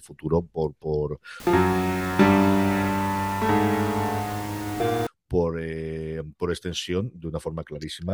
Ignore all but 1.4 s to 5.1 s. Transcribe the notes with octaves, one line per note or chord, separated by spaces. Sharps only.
F3
F#2 F#3
G2 G3
A3
G#2 G#3
A#2 A#3